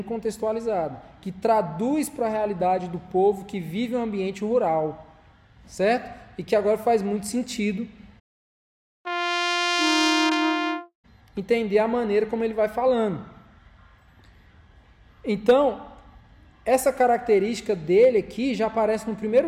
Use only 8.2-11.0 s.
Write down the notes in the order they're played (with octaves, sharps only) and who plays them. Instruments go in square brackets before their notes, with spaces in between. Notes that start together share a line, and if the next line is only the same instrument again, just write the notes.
[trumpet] F4
[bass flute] D#4
[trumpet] F4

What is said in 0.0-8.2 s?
contextualizada, que traduz para a realidade do povo que vive um ambiente rural, certo? E que agora faz muito sentido